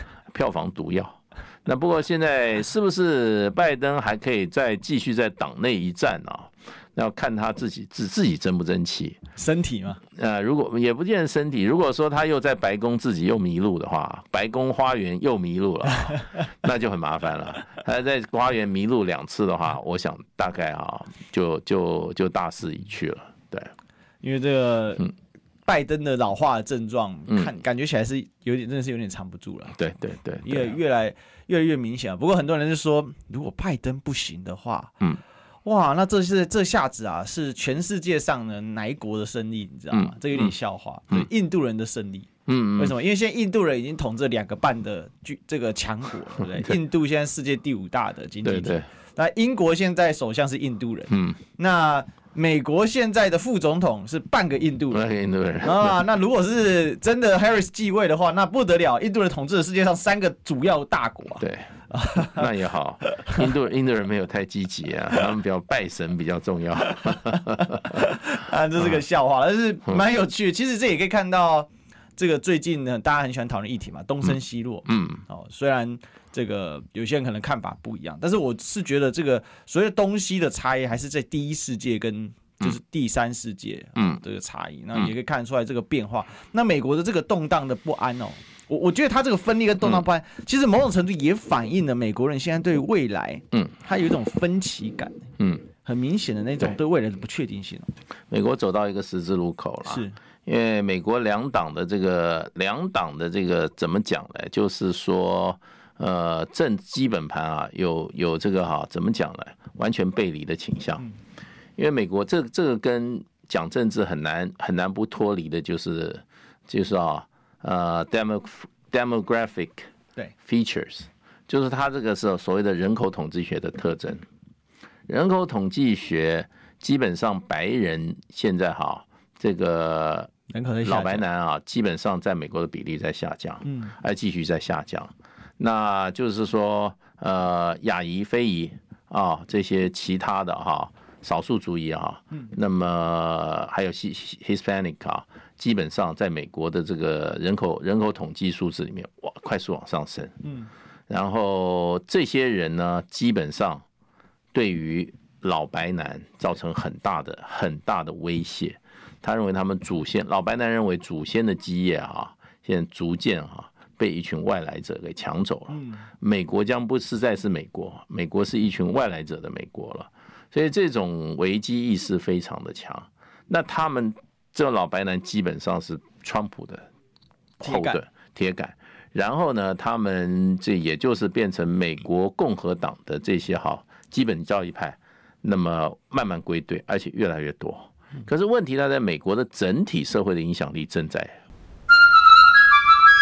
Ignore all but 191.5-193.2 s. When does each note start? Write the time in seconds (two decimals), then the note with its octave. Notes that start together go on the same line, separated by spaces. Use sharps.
191.89 F6
192.13 E6
192.25 E6
192.36 F6
192.54 G#6
192.71 D6
192.88 E6
193.06 G#6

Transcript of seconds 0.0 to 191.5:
票房毒药。那不过现在是不是拜登还可以再继续在党内一战啊？要看他自己自自己争不争气，身体嘛？呃，如果也不见身体，如果说他又在白宫自己又迷路的话，白宫花园又迷路了，那就很麻烦了。他在花园迷路两次的话，我想大概啊，就就就大势已去了。对，因为这个嗯。拜登的老化的症状，看感觉起来是有点，真的是有点藏不住了。对对对，越越来越来越明显。不过很多人就说，如果拜登不行的话，嗯，哇，那这是这下子啊，是全世界上的哪一国的胜利？你知道吗？这有点笑话，是印度人的胜利。嗯，为什么？因为现在印度人已经统治两个半的巨这个强国，对不对？印度现在世界第五大的经济体。那英国现在首相是印度人。嗯，那。美国现在的副总统是半个印度人，印度人啊。那如果是真的 Harris 继位的话，那不得了，印度人统治了世界上三个主要大国。对，那也好，印度印度人没有太积极啊，他们比较拜神比较重要。啊，这是个笑话，但是蛮有趣的。其实这也可以看到。这个最近呢，大家很喜欢讨论议题嘛，东升西落。嗯，哦，虽然这个有些人可能看法不一样，但是我是觉得这个所谓东西的差异，还是在第一世界跟就是第三世界嗯这个差异，那也可以看得出来这个变化。那美国的这个动荡的不安哦，我我觉得它这个分裂跟动荡不安，其实某种程度也反映了美国人现在对未来，嗯，他有一种分歧感，嗯，很明显的那种对未来的不确定性。美国走到一个十字路口了，是。因为美国两党的这个两党的这个怎么讲呢？就是说，呃，政基本盘啊，有有这个哈，怎么讲呢？完全背离的倾向。因为美国这这个跟讲政治很难很难不脱离的，就是就是啊，呃，demo demographic 对 features，就是它这个是所谓的人口统计学的特征。人口统计学基本上白人现在哈这个。老白男啊，基本上在美国的比例在下降，嗯，还继续在下降。那就是说，呃，亚裔、非裔 啊，这些其他的哈，少数族裔啊，嗯，那么还有西 Hispanic 啊，基本上在美国的这个人口人口统计数字里面，哇，快速往上升，嗯，然后这些人呢，基本上对于老白男造成很大的很大的威胁。他认为他们祖先老白男认为祖先的基业啊，现在逐渐啊被一群外来者给抢走了。美国将不是再是美国，美国是一群外来者的美国了。所以这种危机意识非常的强。那他们这老白男基本上是川普的后盾铁杆，然后呢，他们这也就是变成美国共和党的这些哈基本教义派，那么慢慢归队，而且越来越多。可是问题，他在美国的整体社会的影响力正在